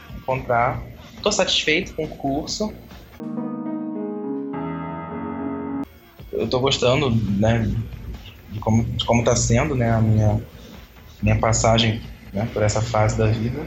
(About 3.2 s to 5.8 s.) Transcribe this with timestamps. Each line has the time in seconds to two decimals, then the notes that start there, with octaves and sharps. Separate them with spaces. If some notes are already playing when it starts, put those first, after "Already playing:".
Already playing: D#3 G#3 A#3 D#4
3.37 B3 D#4
3.66 D#4
3.95 G#3
4.24 C#3
4.53 E2
4.82 F#1
5.10 F#1 A#3
5.39 C#3
5.68 C#3